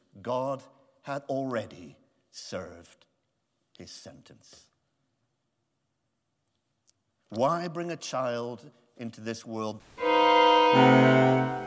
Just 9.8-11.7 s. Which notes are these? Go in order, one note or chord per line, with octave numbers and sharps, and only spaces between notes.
D#4 B4 C5 F5
C3 A3 F#5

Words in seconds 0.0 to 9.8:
God had already served his sentence. Why bring a child into this world?